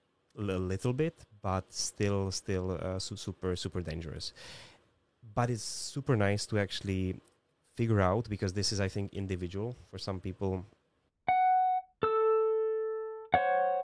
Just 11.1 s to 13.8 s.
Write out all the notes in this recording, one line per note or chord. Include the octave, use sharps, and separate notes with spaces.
F#5
A4 E6
C5 C#5 F#5